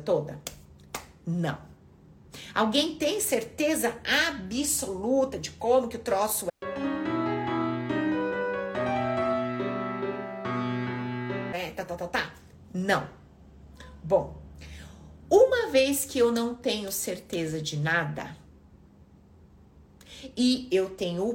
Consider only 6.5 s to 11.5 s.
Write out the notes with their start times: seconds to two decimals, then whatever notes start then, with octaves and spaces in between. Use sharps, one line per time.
6.62 G3 C#5
6.76 C#4
6.84 D#4
7.05 B2 E4
7.26 G#4
7.47 B2 E4
7.89 G3 D#4
8.12 B4
8.32 G3 B4
8.54 C#5
8.75 B2 D#5
8.86 G5
8.96 E5
9.17 B2 E5
9.60 G3
10.02 G3
10.45 B2
10.87 B2
11.30 G3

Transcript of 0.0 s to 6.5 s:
toda? Não. Alguém tem certeza absoluta de como que o troço